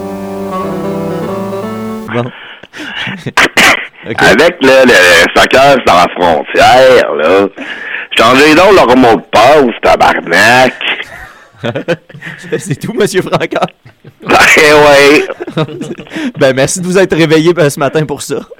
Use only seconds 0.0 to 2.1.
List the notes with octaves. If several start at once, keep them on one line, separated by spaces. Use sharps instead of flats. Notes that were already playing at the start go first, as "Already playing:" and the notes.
Already playing: G2 F#3 G3
F#3
G2 E3 G3
F#3
G3
G3
F#3
A3
A2 F#3 G3
G3
A3